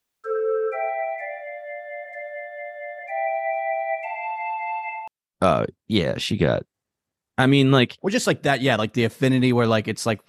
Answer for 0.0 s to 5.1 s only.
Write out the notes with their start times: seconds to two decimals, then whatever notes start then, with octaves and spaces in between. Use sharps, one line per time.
0.24 A4 C5
0.72 E5 G5
1.19 D5 F5
2.13 D5 F5
3.08 E5 G5
4.03 F5 A5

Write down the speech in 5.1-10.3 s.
uh, yeah, she got. I mean, like Or just like that, yeah, like the affinity where like it's like